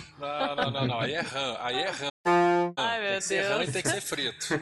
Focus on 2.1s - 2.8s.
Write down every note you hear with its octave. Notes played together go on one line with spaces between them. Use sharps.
F3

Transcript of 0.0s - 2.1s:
Não, não, não, não. Aí é rã, aí é rã.